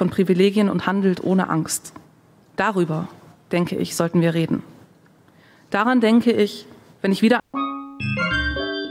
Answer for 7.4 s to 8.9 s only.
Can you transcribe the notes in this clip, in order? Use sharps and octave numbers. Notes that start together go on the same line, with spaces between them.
C#4 C#6 D#6
G#2 C3 G#3 E7
F3 C5 D#5 C#6 F6 C7
C#2 A#2 D4 G6
D4 G4 C#5 E5